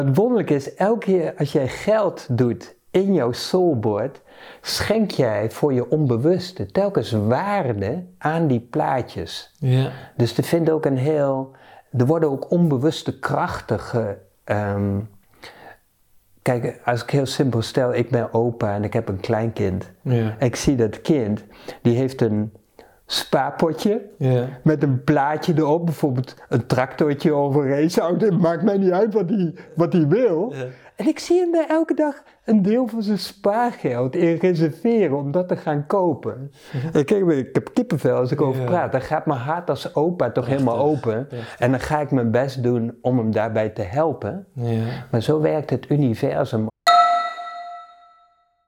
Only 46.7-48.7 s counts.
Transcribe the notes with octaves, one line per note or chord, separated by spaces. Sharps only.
F5 E6